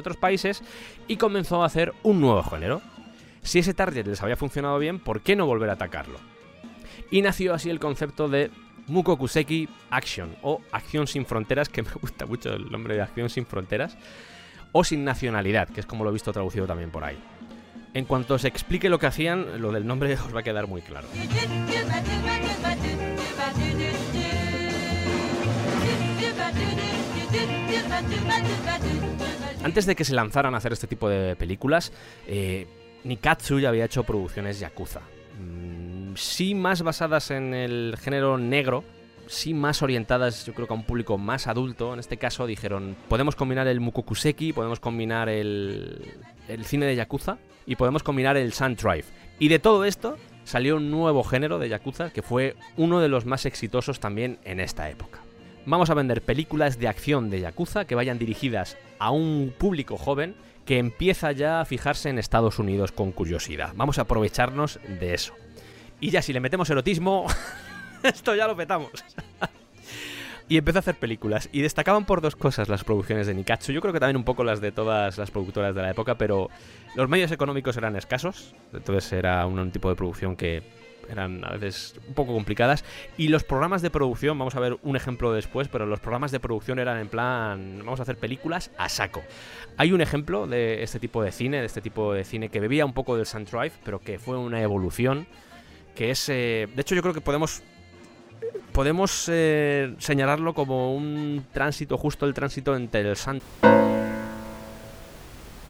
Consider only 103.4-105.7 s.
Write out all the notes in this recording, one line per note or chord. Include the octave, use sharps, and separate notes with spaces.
A2 C#4 B4 C5 A#5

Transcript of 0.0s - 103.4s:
otros países, y comenzó a hacer un nuevo género. Si ese target les había funcionado bien, ¿por qué no volver a atacarlo? Y nació así el concepto de Mukokuseki Action o Acción sin Fronteras, que me gusta mucho el nombre de Acción sin Fronteras, o Sin Nacionalidad, que es como lo he visto traducido también por ahí. En cuanto se explique lo que hacían, lo del nombre os va a quedar muy claro. Antes de que se lanzaran a hacer este tipo de películas, eh, Nikatsu ya había hecho producciones Yakuza sí más basadas en el género negro, sí más orientadas yo creo que a un público más adulto. En este caso dijeron, podemos combinar el Mukokuseki, podemos combinar el, el cine de Yakuza y podemos combinar el Sun Drive. Y de todo esto salió un nuevo género de Yakuza que fue uno de los más exitosos también en esta época. Vamos a vender películas de acción de Yakuza que vayan dirigidas a un público joven que empieza ya a fijarse en Estados Unidos con curiosidad. Vamos a aprovecharnos de eso. Y ya si le metemos erotismo, esto ya lo petamos. y empezó a hacer películas. Y destacaban por dos cosas las producciones de Nikatsu. Yo creo que también un poco las de todas las productoras de la época, pero los medios económicos eran escasos. Entonces era un, tipo de producción que eran a veces un poco complicadas. Y los programas de producción, vamos a ver un ejemplo después, pero los programas de producción eran en plan, vamos a hacer películas a saco. Hay un ejemplo de este tipo de cine, de este tipo de cine que bebía un poco del Sun Drive, pero que fue una evolución que es... Eh, de hecho, yo creo que podemos... Podemos eh, señalarlo como un tránsito, justo el tránsito entre el Sun